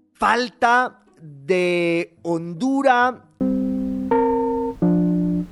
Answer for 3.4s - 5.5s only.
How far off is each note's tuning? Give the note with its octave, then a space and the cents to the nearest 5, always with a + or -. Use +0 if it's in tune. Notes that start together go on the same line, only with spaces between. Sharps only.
G3 +10 C4 -15
C4 +0 A#4 +0 A5 +45
F3 +15 D4 +10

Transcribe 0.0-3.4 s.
falta de hondura